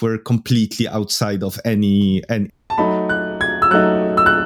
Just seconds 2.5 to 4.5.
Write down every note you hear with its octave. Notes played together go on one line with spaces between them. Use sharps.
A5
F#3 A3 D#4 B5
F#6
G#6
E6
F#3 A3 D#4 F#6
E6
F#6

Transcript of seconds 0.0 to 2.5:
were completely outside of any, any